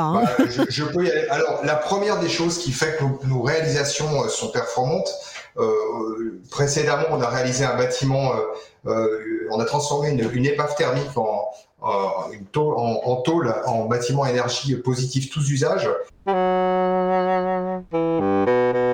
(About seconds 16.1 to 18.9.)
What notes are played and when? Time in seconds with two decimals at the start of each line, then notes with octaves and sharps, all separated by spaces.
16.27 G3
16.33 F#3
17.93 E3
18.20 G2
18.46 B2
18.74 B2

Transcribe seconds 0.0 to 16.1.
Hein. Bah, je, je, peux y aller. Alors, la première des choses qui fait que nos, nos réalisations sont performantes, précédemment, on a réalisé un bâtiment, on a transformé une, une épave thermique en, en, une tôle, en, en, tôle, en bâtiment énergie positive tous usages